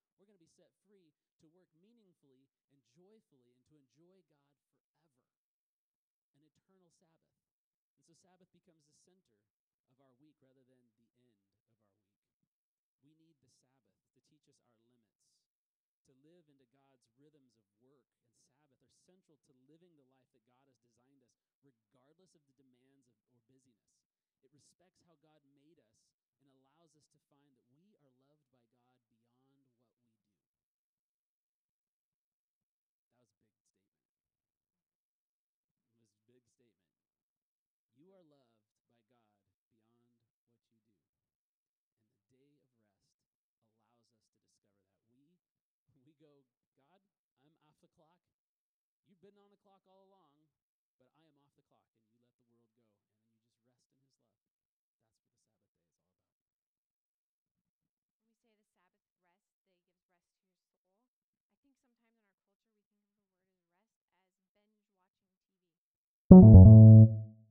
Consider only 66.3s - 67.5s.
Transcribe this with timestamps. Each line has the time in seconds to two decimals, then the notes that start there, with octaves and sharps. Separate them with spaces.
66.31 F#3
66.42 A2
66.54 F#2
66.65 A2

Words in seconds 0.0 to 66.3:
We're going to be set free to work meaningfully and joyfully and to enjoy God forever. An eternal Sabbath. And so Sabbath becomes the center of our week rather than the end of our week. We need the Sabbath to teach us our limits, to live into God's rhythms of work and Sabbath are central to living the life that God has designed us, regardless of the demands of, or busyness. It respects how God made us and allows us to find that we are loved by God beyond what we do. That was a big statement. It was a big statement. You are loved by God beyond what you do. And the day of allows us to discover that. We we go, God, I'm off the clock. You've been on the clock all along, but I am off the clock, and you let the world go, and then you just rest in His love. That's what the Sabbath day is all about. When we say the Sabbath rest day gives rest to your soul, I think sometimes in our culture we think of the word as rest as binge watching TV.